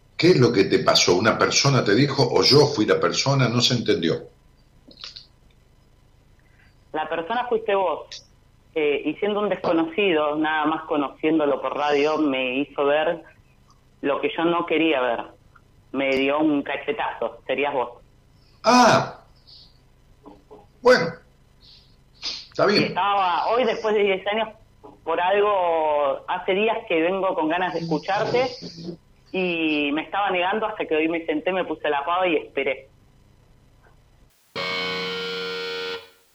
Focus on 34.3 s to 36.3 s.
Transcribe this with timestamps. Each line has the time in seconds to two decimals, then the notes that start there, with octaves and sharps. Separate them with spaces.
34.56 A#4 C#5